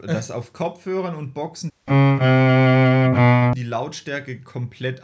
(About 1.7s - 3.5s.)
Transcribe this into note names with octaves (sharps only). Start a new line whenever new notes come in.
C#3
C3
B2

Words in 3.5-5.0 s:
die Lautstärke komplett